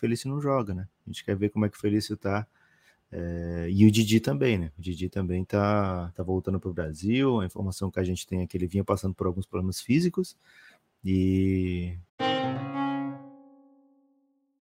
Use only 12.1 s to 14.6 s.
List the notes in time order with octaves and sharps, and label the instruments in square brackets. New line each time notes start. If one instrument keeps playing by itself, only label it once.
[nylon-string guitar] D#3 [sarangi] C4
[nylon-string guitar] C#3
C3
C#3
[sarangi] C#4